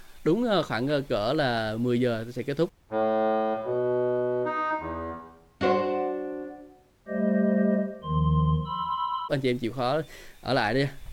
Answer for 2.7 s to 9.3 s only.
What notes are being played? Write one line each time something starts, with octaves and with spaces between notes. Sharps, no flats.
A2
B2
D#4
E2
D4 F#4 C5
G3 A3 G4 C5 D#5
D#2 D#3 F3 C6
B5 C6 E6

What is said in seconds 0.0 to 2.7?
đúng ờ, khoảng ờ, cỡ là 10 giờ tôi sẽ kết thúc.